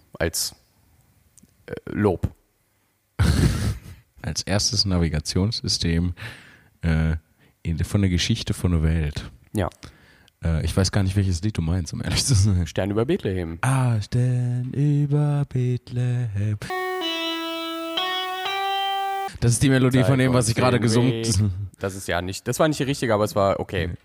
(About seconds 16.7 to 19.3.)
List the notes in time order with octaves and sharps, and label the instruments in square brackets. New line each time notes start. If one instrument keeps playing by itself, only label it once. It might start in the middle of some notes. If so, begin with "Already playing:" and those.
Already playing: [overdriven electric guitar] F#4
E4
F#4
G4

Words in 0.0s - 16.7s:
als äh, Lob. Als erstes Navigationssystem äh, von der Geschichte von der Welt. Ja, Äh, ich weiß gar nicht, welches Lied du meinst, um ehrlich zu sein. Stern über Bethlehem. Ah, Stern über Bethlehem.